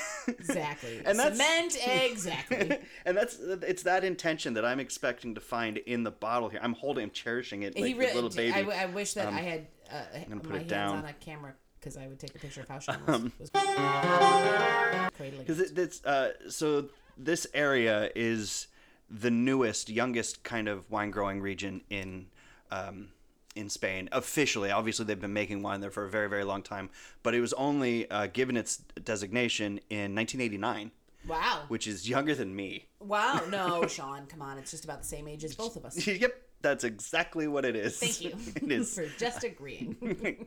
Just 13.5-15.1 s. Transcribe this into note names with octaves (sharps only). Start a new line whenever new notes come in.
G4
C#3
F3
G4
G#3
A#3
F#3